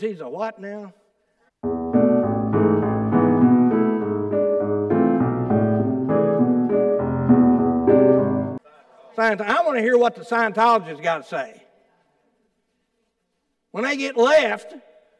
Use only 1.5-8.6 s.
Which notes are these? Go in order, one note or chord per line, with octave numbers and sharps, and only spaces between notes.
E2
B2 A3 D4
A1
G#2 E3 A3
A1
G#2 E3 B3
B2
A3 E4
G#2
G#3 D4
G#2
E3 A3 C4 F4
B1
A2 G#3 D4
C3
E3 A3 D4 G#4
B2
G#3 D4
F1
E2 B2
E2
C3 G#3 D4
G#1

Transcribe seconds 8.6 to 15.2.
Scientologist. I want to hear what the Scientologists got to say. When they get left,